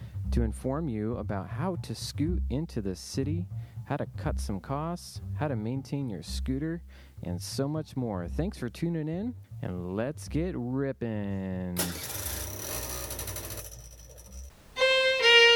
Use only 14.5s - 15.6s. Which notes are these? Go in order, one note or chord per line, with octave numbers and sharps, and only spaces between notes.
C5
A#4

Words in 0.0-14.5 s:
to inform you about how to scoot into the city, how to cut some costs, how to maintain your scooter, and so much more. Thanks for tuning in, and let's get ripping.